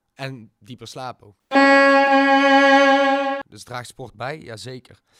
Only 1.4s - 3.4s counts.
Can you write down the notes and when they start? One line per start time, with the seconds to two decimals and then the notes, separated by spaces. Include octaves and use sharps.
1.53 C#4
2.10 C#4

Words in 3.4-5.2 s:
Dus draagt sport bij? Jazeker.